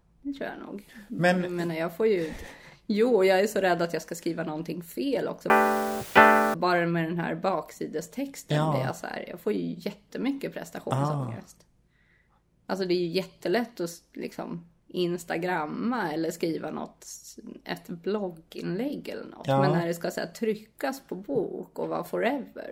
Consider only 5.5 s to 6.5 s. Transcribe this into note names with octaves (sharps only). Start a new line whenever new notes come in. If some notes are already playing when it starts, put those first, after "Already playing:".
Already playing: A3 D4 G4 B4
A3 D4 G4 B4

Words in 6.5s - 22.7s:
Bara med den här baksidestexten Ja. blir jag så här. Jag får ju jättemycket Ah. prestationsångest. Alltså det är ju jättelätt att liksom instagramma eller skriva något, ett blogginlägg eller något. Ja. Men när det ska så här, tryckas på bok och vara forever.